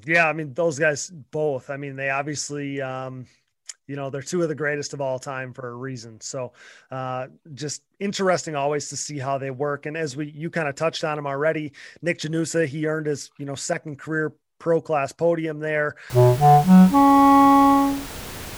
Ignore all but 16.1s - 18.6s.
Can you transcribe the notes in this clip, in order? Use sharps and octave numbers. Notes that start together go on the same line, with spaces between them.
B2
D3
F#3
C#4